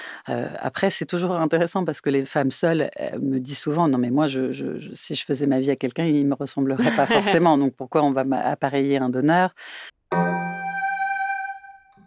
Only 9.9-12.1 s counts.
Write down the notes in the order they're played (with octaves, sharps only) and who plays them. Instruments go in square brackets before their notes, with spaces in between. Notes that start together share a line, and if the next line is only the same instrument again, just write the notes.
[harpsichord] F2 [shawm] G5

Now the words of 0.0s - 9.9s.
Euh, après, c'est toujours intéressant parce que les femmes seules me disent souvent Non, mais moi, je, si je faisais ma vie à quelqu'un, il ne me ressemblerait pas forcément. Donc, pourquoi on va appareiller un donneur?